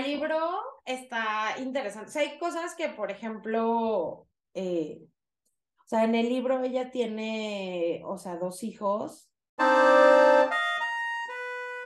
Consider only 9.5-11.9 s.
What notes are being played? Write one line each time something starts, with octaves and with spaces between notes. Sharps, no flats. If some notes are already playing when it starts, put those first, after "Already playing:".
C4 D4 D#4 C5 D5 A5
D#5 F5
A#5
B4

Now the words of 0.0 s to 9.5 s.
libro está interesante. O sea, hay cosas que, por ejemplo, eh, o sea, en el libro ella tiene, o sea, dos hijos,